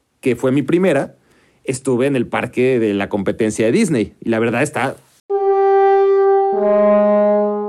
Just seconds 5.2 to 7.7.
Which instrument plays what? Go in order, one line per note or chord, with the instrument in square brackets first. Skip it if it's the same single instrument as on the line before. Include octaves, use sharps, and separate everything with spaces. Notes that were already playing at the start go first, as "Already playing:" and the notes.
[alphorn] G4
G#3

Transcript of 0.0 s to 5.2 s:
que fue mi primera, estuve en el parque de la competencia de Disney. Y la verdad está